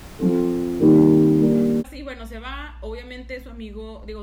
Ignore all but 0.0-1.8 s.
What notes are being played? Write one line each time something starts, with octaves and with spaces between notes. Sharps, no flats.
F3 C4 F4 A4
C3 D#3 G3 A#3 D#4
G3 A#3 D4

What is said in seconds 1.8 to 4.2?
sí, bueno, se va. Obviamente su amigo, digo,